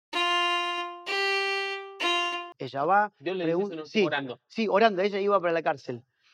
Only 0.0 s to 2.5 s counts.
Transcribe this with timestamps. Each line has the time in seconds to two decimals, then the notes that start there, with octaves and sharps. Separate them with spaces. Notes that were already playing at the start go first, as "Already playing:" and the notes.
0.13 F4
1.07 G4
2.00 F4